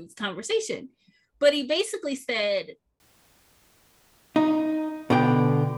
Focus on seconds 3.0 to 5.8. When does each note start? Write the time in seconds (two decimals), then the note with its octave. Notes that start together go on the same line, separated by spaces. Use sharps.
4.36 D#4
5.10 B2 D3 G5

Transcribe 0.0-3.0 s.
this conversation? But he basically said